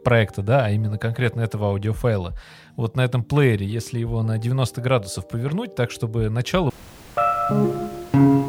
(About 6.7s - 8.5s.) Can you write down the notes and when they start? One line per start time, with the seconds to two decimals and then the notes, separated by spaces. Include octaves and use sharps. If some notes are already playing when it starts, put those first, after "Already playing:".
7.17 D5 F5 E6
7.49 C#3 G#3
7.64 F4
8.14 C#3